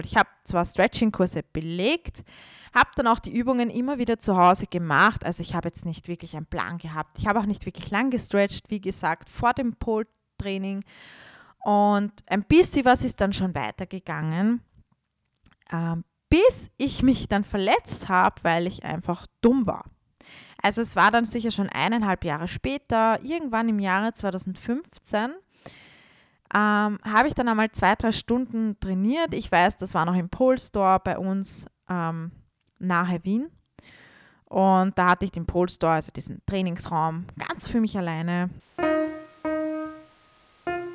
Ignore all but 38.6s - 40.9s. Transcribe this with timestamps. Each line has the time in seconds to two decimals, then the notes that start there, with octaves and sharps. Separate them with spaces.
38.78 F4
38.83 D#4
39.45 D#4
40.67 F4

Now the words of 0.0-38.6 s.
Ich habe zwar Stretching-Kurse belegt, habe dann auch die Übungen immer wieder zu Hause gemacht. Also ich habe jetzt nicht wirklich einen Plan gehabt. Ich habe auch nicht wirklich lang gestretcht, wie gesagt, vor dem Pole-Training. Und ein bisschen was ist dann schon weitergegangen ähm, bis ich mich dann verletzt habe, weil ich einfach dumm war. Also es war dann sicher schon eineinhalb Jahre später, irgendwann im Jahre 2015, ähm, habe ich dann einmal zwei, drei Stunden trainiert. Ich weiß, das war noch im Polestore bei uns ähm, nahe Wien. Und da hatte ich den Polestore, also diesen Trainingsraum, ganz für mich alleine.